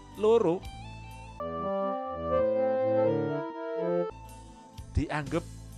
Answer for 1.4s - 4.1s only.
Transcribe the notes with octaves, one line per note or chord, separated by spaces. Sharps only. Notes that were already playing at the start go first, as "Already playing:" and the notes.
Already playing: E2 D5
G3
C4
E2
A2 C5
C4
A2
A4
D3 A#4
E4
E4
F3 A4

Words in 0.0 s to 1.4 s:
loro